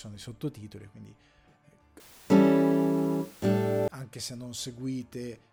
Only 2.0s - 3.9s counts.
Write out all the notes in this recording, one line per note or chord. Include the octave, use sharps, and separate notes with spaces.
E3 G3 C#4 E4 A4
A2 G3 D4 A4